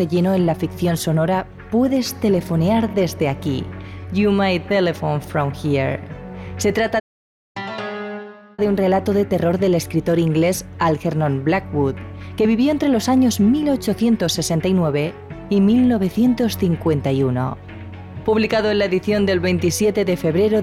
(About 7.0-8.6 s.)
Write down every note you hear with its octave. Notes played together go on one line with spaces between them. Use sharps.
G3
A3
G#3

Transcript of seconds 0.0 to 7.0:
de lleno en la ficción sonora Puedes telefonear desde aquí. You might telephone from here. Se trata